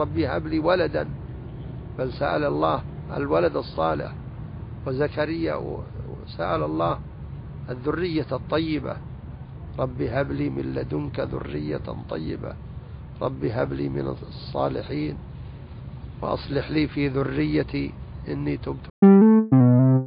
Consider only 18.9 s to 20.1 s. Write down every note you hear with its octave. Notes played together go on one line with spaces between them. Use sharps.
G3
A3
C3
B2
C3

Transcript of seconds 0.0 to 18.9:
ربي هب لي ولدا. بل سأل الله الولد الصالح. وزكريا سأل الله الذرية الطيبة. رب هب لي من لدنك ذرية طيبة. رب هب لي من الصالحين. وأصلح لي في ذريتي. إني تبت